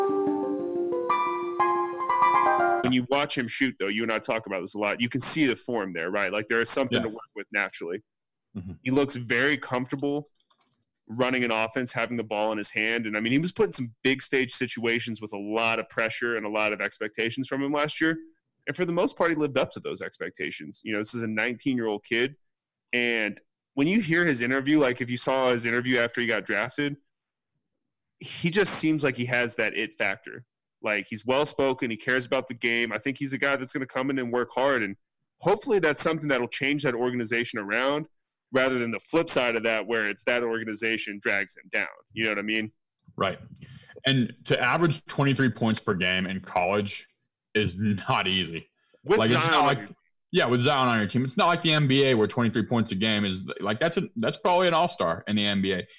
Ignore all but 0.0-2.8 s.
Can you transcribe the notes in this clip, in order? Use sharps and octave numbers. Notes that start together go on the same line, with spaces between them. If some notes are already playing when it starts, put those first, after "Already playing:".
Already playing: G4
D4
D4
C5
F4
F4
B4
B4 B5 D6
F4
F4
F4 G#5 C6
F4
C5
C6
C5 B5 D6
F4 B5 D6
G#5 C6
F4 D#5 G5
F4 D5 F5